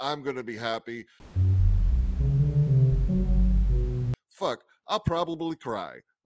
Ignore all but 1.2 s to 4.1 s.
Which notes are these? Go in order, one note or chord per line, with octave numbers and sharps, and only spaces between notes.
F#2
E1
B1
C#3
D3
C3
F#1
F#3
G1
B2